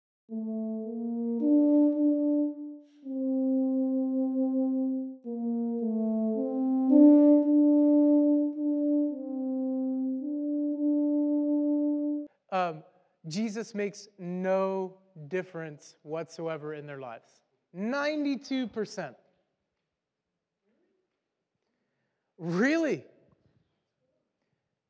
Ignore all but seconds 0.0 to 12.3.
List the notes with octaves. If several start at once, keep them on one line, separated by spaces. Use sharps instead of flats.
A3
A#3
D4
D4
C4
A#3
A3
C4
D4
D4
D4
C4
D4
D4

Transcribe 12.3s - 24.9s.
um, Jesus makes no difference whatsoever in their lives. 92%. Really?